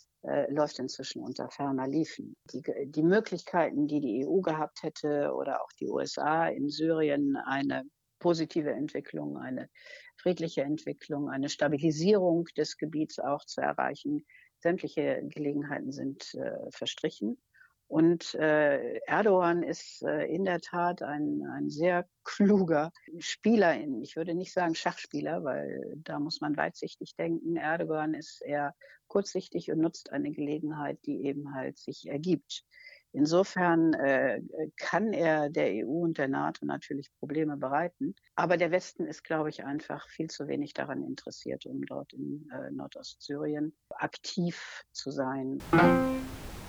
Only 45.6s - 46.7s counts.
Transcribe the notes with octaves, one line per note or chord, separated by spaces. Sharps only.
E3
F3
C4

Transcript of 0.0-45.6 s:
äh, läuft inzwischen unter ferner Liefen. Die, die Möglichkeiten, die die EU gehabt hätte oder auch die USA in Syrien, eine positive Entwicklung, eine friedliche Entwicklung, eine Stabilisierung des Gebiets auch zu erreichen. Sämtliche Gelegenheiten sind äh, verstrichen. Und äh, Erdogan ist äh, in der Tat ein, ein sehr kluger Spieler. In, ich würde nicht sagen Schachspieler, weil da muss man weitsichtig denken. Erdogan ist eher kurzsichtig und nutzt eine Gelegenheit, die eben halt sich ergibt. Insofern äh, kann er der EU und der NATO natürlich Probleme bereiten. Aber der Westen ist, glaube ich, einfach viel zu wenig daran interessiert, um dort in äh, Nordostsyrien aktiv zu sein.